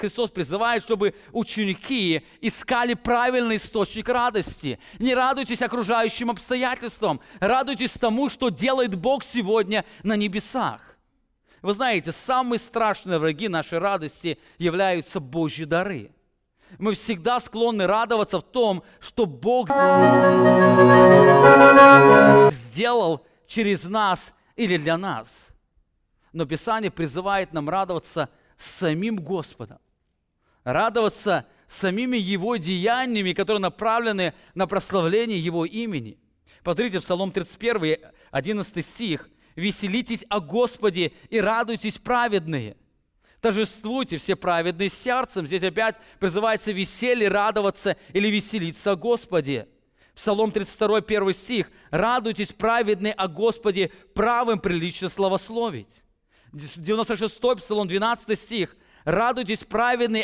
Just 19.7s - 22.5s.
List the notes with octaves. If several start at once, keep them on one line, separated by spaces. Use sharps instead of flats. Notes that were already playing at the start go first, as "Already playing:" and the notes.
Already playing: C#4
F#3 C#5
B2
D#5
F#3
C#5
B2
F#3 D#5
B2 C#5
B2 C#5
C#5
F#3 D#5
C#3 D#5
C#3 C#5
C#4 B4
C#4 B4
C#4 C#5
C#3
G#3 B4
C#3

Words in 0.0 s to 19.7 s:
Христос призывает, чтобы ученики искали правильный источник радости. Не радуйтесь окружающим обстоятельствам, радуйтесь тому, что делает Бог сегодня на небесах. Вы знаете, самые страшные враги нашей радости являются Божьи дары. Мы всегда склонны радоваться в том, что Бог